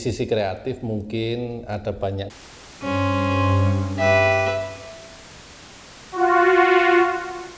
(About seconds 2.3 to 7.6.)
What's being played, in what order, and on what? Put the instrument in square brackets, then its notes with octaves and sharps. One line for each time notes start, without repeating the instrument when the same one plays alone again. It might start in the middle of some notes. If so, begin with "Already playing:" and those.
[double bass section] G2 [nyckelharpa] C#4 [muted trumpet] C5
[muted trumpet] G4 [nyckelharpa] B4 E5
[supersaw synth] F4 F#4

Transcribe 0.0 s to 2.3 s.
sisi kreatif mungkin ada banyak